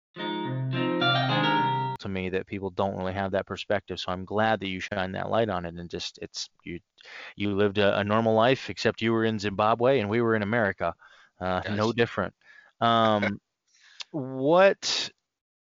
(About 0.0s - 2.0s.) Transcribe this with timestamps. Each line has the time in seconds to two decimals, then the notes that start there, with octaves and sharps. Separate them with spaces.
0.16 F3 G#3 D#4
0.45 C3
0.73 F3 C4 D#4
1.01 C3 D5 F5
1.15 D#5 G5
1.28 D#3 G#3 D4 G#4 C5
1.43 G4 A#4
1.57 C2